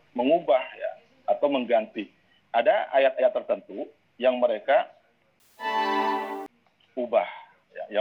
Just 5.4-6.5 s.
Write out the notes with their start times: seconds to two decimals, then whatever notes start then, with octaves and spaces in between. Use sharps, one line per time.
5.62 A3 D4 G4 A5 B5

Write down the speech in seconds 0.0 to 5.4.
mengubah ya atau mengganti ada ayat-ayat tertentu yang mereka